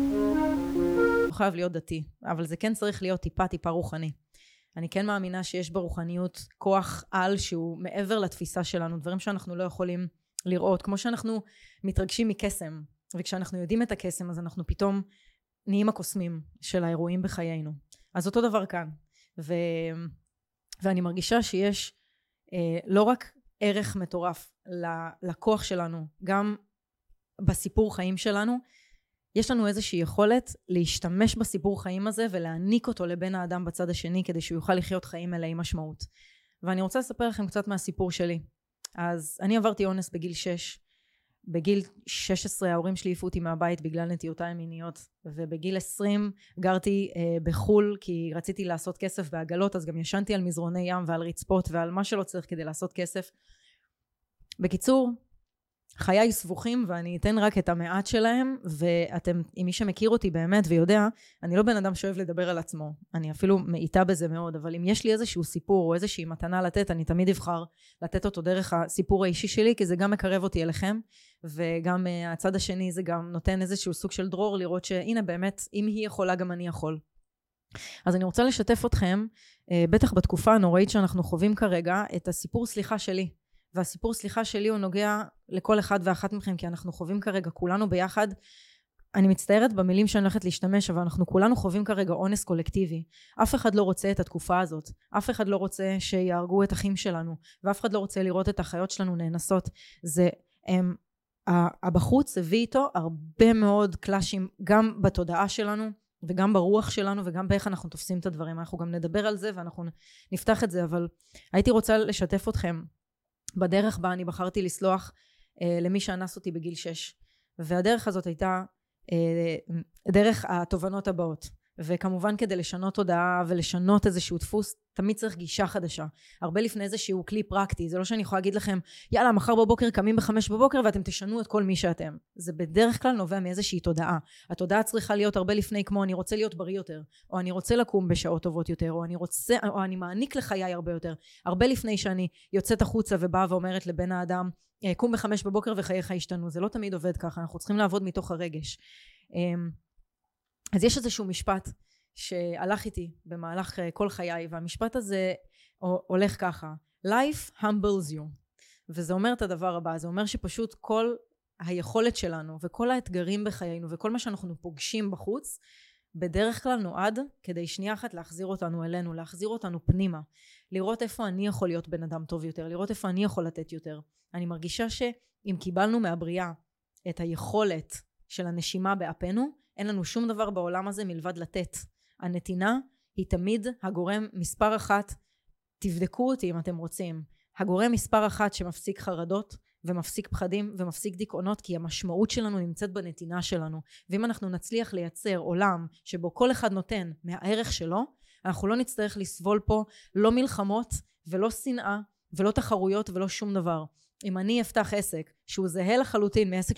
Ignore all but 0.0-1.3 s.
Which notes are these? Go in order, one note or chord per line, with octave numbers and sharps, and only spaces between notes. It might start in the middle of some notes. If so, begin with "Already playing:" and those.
Already playing: C#4
G#3
D#4
F3
F3 F4
A#4